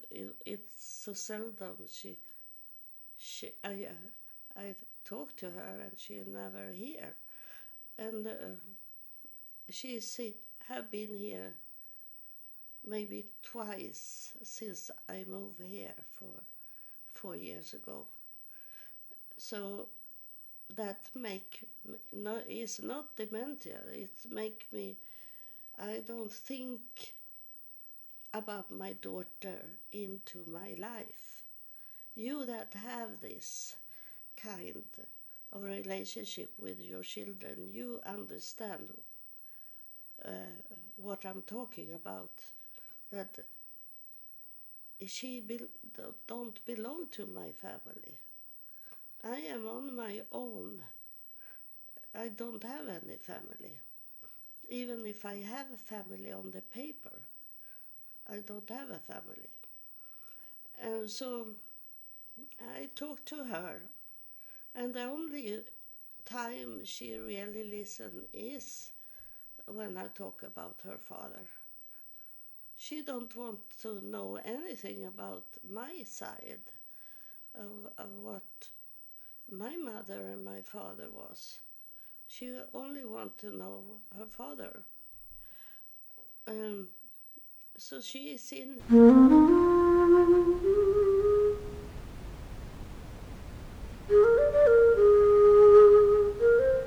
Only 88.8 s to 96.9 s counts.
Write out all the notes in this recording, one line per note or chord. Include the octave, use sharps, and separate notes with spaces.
A#3
C4
D#4
F4
G4
G#4
G4
G#4
G4
G#4
G#4
A#4
D5
D5
A#4
G#4
A#4
C5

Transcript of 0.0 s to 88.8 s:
it, it's so seldom she she I uh, I talk to her and she never here, and uh, she see, have been here maybe twice since I moved here for four years ago. So that make no is not dementia. It make me. I don't think about my daughter into my life. You that have this kind of relationship with your children, you understand uh, what I'm talking about. That she be, don't belong to my family. I am on my own. I don't have any family. Even if I have a family on the paper, I don't have a family. And so I talked to her, and the only time she really listens is when I talk about her father. She don't want to know anything about my side of, of what my mother and my father was. She only want to know her father. Um, so she is in